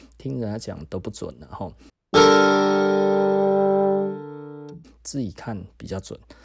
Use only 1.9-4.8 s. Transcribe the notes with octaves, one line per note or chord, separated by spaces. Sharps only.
D3 G3 A4 A#4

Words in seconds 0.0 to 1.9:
听人家讲都不准的哈，